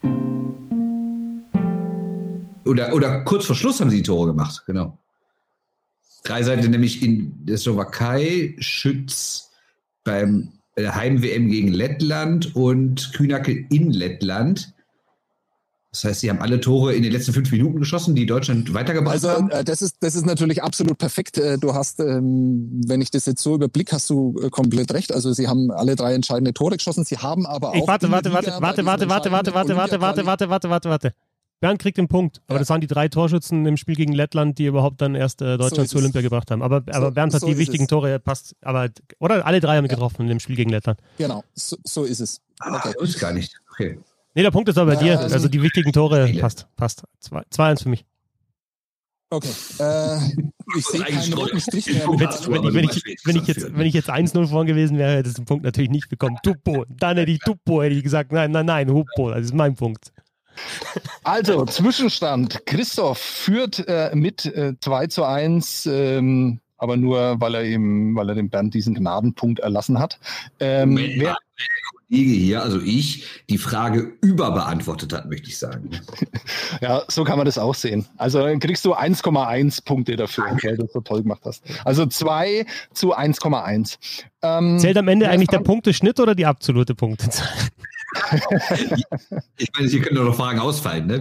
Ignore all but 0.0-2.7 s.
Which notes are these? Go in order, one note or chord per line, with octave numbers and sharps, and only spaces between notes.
C3 A#3 C4 D4
A#3
F3 G3 A3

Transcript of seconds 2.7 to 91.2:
Oder, oder kurz vor Schluss haben sie die Tore gemacht, genau. Drei Seiten nämlich in der Slowakei, Schütz beim äh, Heim-WM gegen Lettland und Kühnacke in Lettland. Das heißt, sie haben alle Tore in den letzten fünf Minuten geschossen, die Deutschland weitergebracht Also haben. äh, das ist das ist natürlich absolut perfekt. Äh, Du hast, ähm, wenn ich das jetzt so überblick, hast du komplett recht. Also sie haben alle drei entscheidende Tore geschossen. Sie haben aber auch Ich warte, warte, warte, warte, diesem warte, warte, warte, warte, warte, entscheidenden warte, warte, warte, warte, warte. Bernd kriegt den Punkt. Aber Ja. das waren die drei Torschützen im Spiel gegen Lettland, die überhaupt dann erst äh, Deutschland ist zu es. Olympia gebracht haben. Aber, aber Bernd hat so die ist wichtigen es. Tore, passt. Aber, oder alle drei haben getroffen in dem Spiel gegen Lettland. Genau, so, so ist es. Ah, Okay. wusste gar nicht. Okay. Nee, der Punkt ist aber bei Ja, dir. also- Also die wichtigen Tore Viele. passt, passt. 2-1 für mich. Okay. Äh, ich sehe keinen roten Strich mehr. Wenn- wenn, wenn, ich, wenn, ich jetzt, wenn ich jetzt 1-0 vorn gewesen wäre, hätte ich den Punkt natürlich nicht bekommen. Tuppo. Dann hätte ich Tuppo, hätte ich gesagt, nein, nein, nein, Huppo. Das ist mein Punkt. Also, Zwischenstand. Christoph führt äh, mit äh, 2 zu 1, ähm, aber nur, weil er eben, weil er dem Bernd diesen Gnadenpunkt erlassen hat. Ähm, wer, Kollege hier, also ich, die Frage überbeantwortet hat, möchte ich sagen. ja, so kann man das auch sehen. Also dann kriegst du 1,1 Punkte dafür, weil du das so toll gemacht hast. Also 2 zu 1,1. Ähm, Zählt am Ende eigentlich der? Punkteschnitt oder die absolute Punktezahl? Ich meine, hier können doch noch Fragen ausfallen, ne?